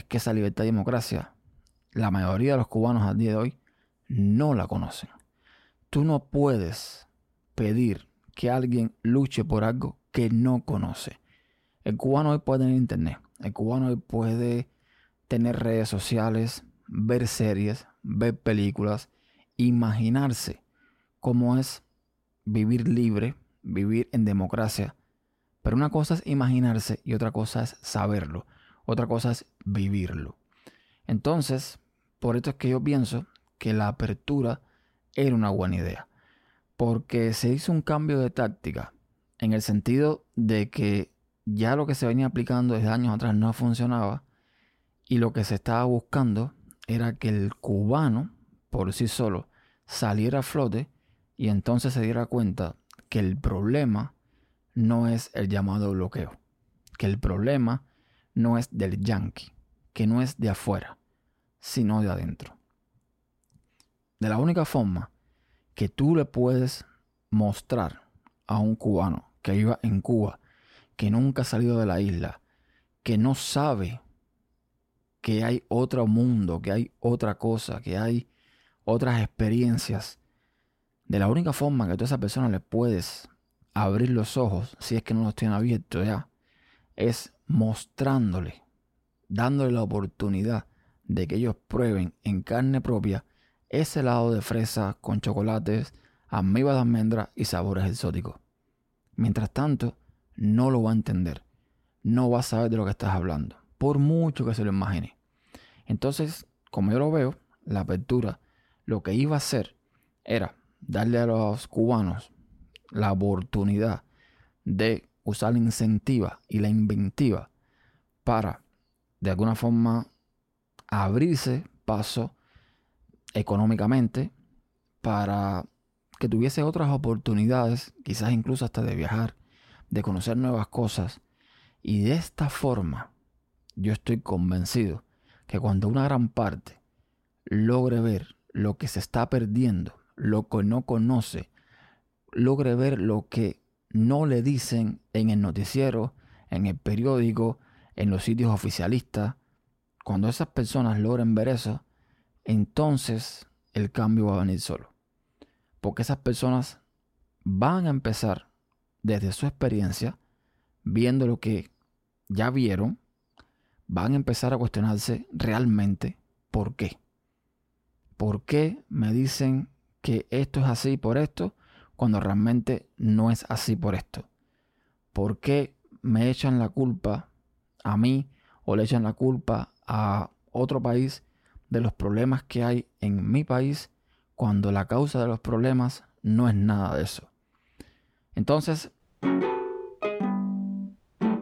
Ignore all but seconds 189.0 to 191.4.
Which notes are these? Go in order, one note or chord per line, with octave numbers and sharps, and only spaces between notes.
C#3 F#3 C#4 F#4 A#5
F#4 G4 A4 B4 A5
G#4 D#5
G3 B3
F#3 G3 A3 B3 E4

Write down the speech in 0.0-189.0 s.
que esa libertad y democracia, la mayoría de los cubanos al día de hoy no la conocen. Tú no puedes pedir que alguien luche por algo que no conoce. El cubano hoy puede tener internet, el cubano hoy puede tener redes sociales, ver series, ver películas, imaginarse cómo es vivir libre, vivir en democracia. Pero una cosa es imaginarse y otra cosa es saberlo. Otra cosa es vivirlo. Entonces, por esto es que yo pienso que la apertura era una buena idea. Porque se hizo un cambio de táctica en el sentido de que ya lo que se venía aplicando desde años atrás no funcionaba y lo que se estaba buscando era que el cubano por sí solo saliera a flote y entonces se diera cuenta que el problema no es el llamado bloqueo, que el problema no es del yankee, que no es de afuera, sino de adentro. De la única forma que tú le puedes mostrar a un cubano que viva en Cuba, que nunca ha salido de la isla, que no sabe que hay otro mundo, que hay otra cosa, que hay otras experiencias. De la única forma que tú a esa persona le puedes abrir los ojos, si es que no los tiene abiertos ya, es mostrándole, dándole la oportunidad de que ellos prueben en carne propia ese helado de fresa con chocolates, amibas de almendra y sabores exóticos. Mientras tanto, no lo va a entender, no va a saber de lo que estás hablando, por mucho que se lo imagine. Entonces, como yo lo veo, la apertura lo que iba a hacer era darle a los cubanos la oportunidad de usar la incentiva y la inventiva para, de alguna forma, abrirse paso económicamente, para que tuviese otras oportunidades, quizás incluso hasta de viajar, de conocer nuevas cosas. Y de esta forma, yo estoy convencido que cuando una gran parte logre ver lo que se está perdiendo, lo que no conoce, logre ver lo que no le dicen en el noticiero, en el periódico, en los sitios oficialistas, cuando esas personas logren ver eso, entonces el cambio va a venir solo. Porque esas personas van a empezar desde su experiencia, viendo lo que ya vieron, van a empezar a cuestionarse realmente por qué. ¿Por qué me dicen que esto es así por esto cuando realmente no es así por esto? ¿Por qué me echan la culpa a mí o le echan la culpa a otro país de los problemas que hay en mi país cuando la causa de los problemas no es nada de eso? Entonces,